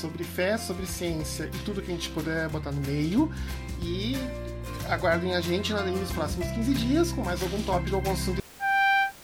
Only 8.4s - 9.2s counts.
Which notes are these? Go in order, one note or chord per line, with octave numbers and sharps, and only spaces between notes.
G5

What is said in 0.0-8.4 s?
sobre fé, sobre ciência e tudo que a gente puder botar no meio. E aguardem a gente nos próximos 15 dias com mais algum tópico, algum assunto